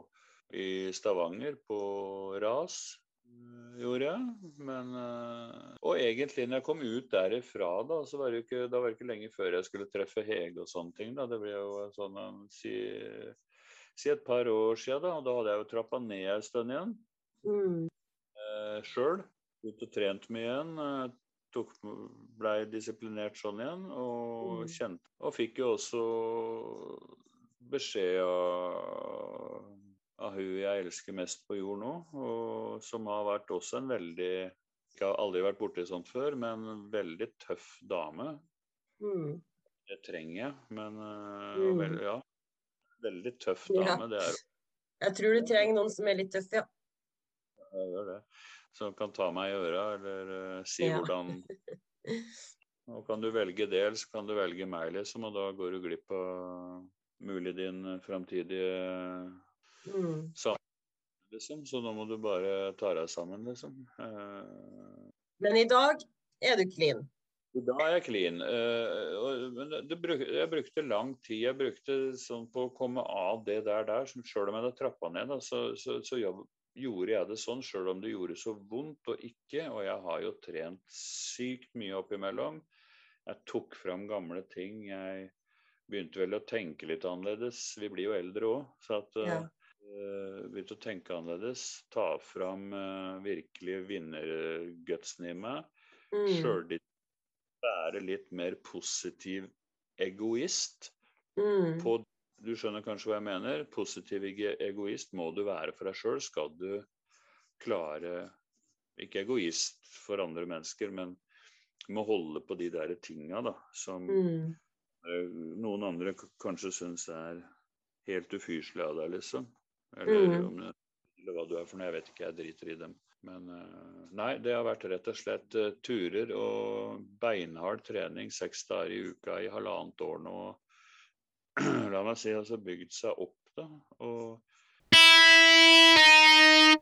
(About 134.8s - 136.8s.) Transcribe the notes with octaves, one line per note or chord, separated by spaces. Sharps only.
E4
D#4